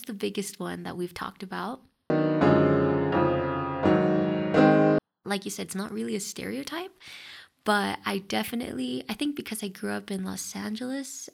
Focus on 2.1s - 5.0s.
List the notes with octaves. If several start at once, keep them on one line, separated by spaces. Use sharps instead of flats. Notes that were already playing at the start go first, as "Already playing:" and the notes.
Already playing: D#3 F#3 B3 D4
F#2 D3 F3 G#3 C#4
F2 C#3 F3
G#2 D#3 F#3
D#3 G#3 C4